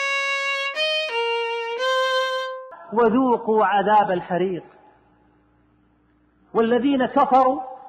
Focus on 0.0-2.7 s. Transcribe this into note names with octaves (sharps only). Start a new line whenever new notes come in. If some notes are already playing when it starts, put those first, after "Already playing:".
Already playing: C#5
D#5
A#4
C5